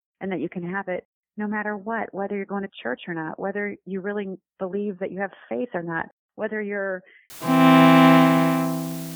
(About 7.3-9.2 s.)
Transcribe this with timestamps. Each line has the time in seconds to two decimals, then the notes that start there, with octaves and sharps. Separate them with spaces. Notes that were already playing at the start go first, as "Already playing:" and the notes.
7.45 E3 C4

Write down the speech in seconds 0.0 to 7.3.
and that you can have it no matter what, whether you're going to church or not, whether you really believe that you have faith or not, whether you're,